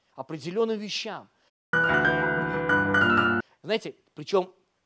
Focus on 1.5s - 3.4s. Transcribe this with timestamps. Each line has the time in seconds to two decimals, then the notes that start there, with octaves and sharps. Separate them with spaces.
1.73 E3 F#6
1.84 F6
1.89 D2
1.94 F#6
2.05 E3 G6
2.21 D2
2.37 E3
2.54 E3
2.69 G2 F#6
2.85 G2
2.94 F#6
3.01 A#2 F6
3.10 E6
3.17 A#2 F6